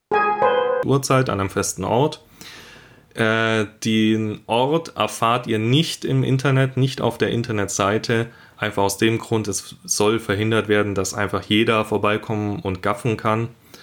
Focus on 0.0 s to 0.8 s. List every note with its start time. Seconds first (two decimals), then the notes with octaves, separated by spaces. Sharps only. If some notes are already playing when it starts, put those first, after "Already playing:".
0.12 G#4 G#5
0.42 B4 C5